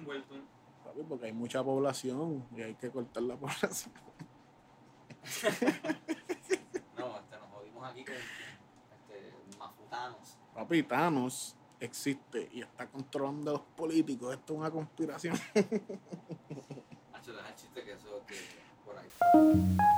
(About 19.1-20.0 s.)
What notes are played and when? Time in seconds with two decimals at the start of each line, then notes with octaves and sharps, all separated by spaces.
19.22 F5
19.34 D#4
19.54 F#2
19.79 G#5